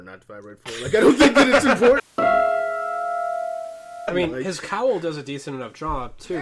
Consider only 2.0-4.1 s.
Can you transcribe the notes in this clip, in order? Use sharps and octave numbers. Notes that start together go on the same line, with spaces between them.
E5 F5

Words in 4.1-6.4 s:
I mean, like, his cowl does a decent enough job too.